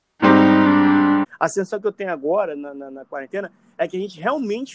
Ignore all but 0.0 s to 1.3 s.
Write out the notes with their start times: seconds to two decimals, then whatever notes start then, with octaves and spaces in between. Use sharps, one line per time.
0.21 G#2 G3 C4 D#4 G4
0.66 D4